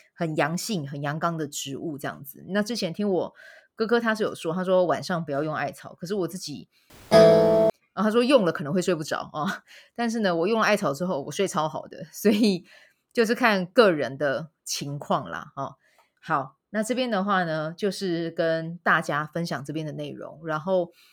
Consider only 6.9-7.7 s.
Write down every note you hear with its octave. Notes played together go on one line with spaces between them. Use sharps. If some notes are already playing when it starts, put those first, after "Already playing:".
G#2 E3 A3 E4 G#4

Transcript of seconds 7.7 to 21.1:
啊，他说用了可能会睡不着啊。但是呢，我用了艾草之后，我睡超好的，所以就是看个人的情况啦。哦，好，那这边的话呢，就是跟大家分享这边的内容，然后